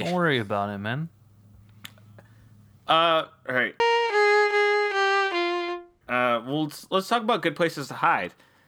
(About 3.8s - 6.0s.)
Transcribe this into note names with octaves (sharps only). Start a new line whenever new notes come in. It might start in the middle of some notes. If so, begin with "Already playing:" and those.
Already playing: A#4
G#4
G#4
G4
F4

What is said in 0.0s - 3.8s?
Don't worry about it, man. Uh, all right.